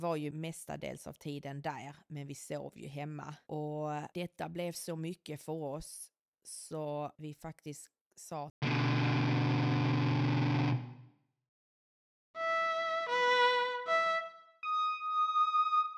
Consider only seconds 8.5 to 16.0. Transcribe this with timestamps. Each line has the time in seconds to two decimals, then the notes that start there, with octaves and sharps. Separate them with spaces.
8.62 B2 D3
12.38 E5
13.09 B4
13.88 E5
14.63 D#6